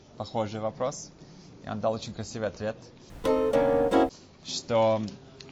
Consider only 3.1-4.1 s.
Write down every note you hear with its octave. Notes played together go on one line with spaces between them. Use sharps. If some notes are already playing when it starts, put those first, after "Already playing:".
B3 C4 D#4 A4 D#5
C3 D#3 A#3 B3 C#4 D4
A#3 C4 C#4 E4 F#4 G#4